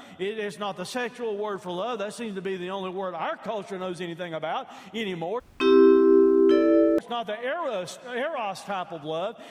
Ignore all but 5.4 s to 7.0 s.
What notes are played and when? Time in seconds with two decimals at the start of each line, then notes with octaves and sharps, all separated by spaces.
5.60 C4 E4 G4
6.49 E4 A4 D5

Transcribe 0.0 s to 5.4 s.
It is not the sexual word for love. That seems to be the only word our culture knows anything about anymore.